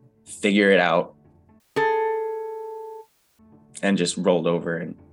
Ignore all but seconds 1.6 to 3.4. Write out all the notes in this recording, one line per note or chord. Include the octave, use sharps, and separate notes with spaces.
G#4 A4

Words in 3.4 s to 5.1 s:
and just rolled over and